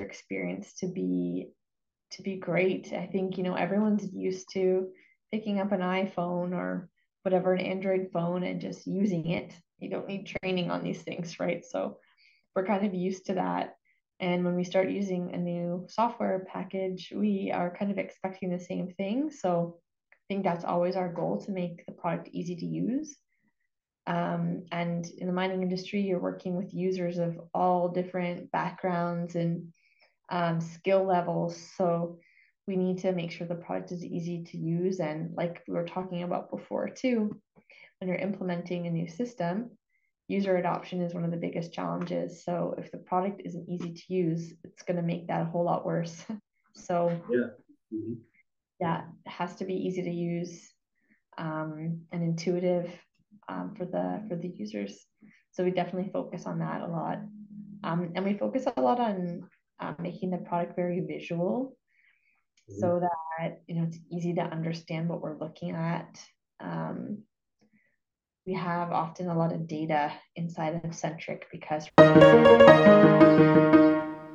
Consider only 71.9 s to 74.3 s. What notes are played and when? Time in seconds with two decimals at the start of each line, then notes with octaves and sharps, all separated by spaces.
71.98 D#3 D#5
72.15 D#3
72.21 C#5
72.32 A#3
72.45 C#5
72.50 A#3
72.60 C#5
72.67 D#3 D#5
72.86 G#3
73.03 D#3
73.20 D#4
73.38 D#3
73.55 D#3
73.73 D#4